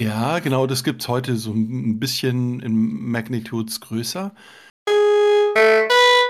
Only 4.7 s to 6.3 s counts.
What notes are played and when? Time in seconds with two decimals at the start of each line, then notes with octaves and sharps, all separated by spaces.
4.88 G#4
5.56 A3
5.90 B4